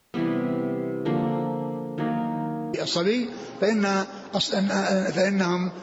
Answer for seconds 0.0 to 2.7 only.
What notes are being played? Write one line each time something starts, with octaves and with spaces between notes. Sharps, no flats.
C3 E3 G3 B3
D3 F3 A#3 D4
D#3 F#3 A#3 D#4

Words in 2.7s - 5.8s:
الصبي. فإن فإنهم